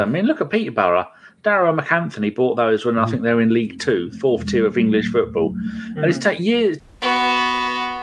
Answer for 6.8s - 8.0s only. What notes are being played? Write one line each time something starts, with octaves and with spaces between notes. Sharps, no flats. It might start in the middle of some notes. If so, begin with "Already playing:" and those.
B3 F#4